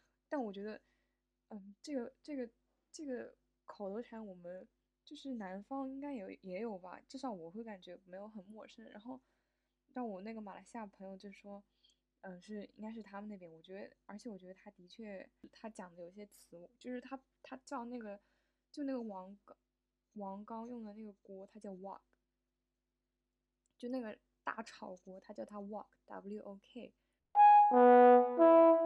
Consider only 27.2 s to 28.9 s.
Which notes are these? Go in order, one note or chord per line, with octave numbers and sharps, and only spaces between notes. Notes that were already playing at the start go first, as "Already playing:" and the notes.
G#5
B3
E4